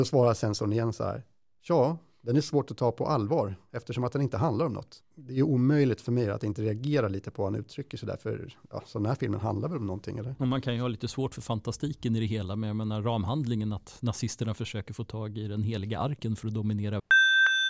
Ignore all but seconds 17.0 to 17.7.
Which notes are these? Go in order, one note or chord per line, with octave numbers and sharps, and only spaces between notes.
G6
G6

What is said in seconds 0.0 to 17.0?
då svarar sensorn igen så här, ja, den är svårt att ta på allvar eftersom att den inte handlar om något. Det är omöjligt för mig att inte reagera lite på vad han uttrycker sig där för ja, så den här filmen handlar väl om någonting eller? Och man kan ju ha lite svårt för fantastiken i det hela men jag menar ramhandlingen att nazisterna försöker få tag i den heliga arken för att dominera